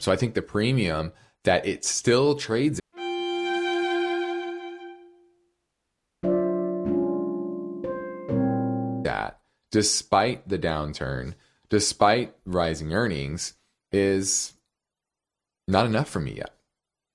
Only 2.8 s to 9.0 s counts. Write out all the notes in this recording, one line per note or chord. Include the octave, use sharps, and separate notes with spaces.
F4 G5
F#3 D4 F4 C5 D5 E5
G#3 C#4 D4 F4
C5
A#2 G3 C4 E4 A#4 C#5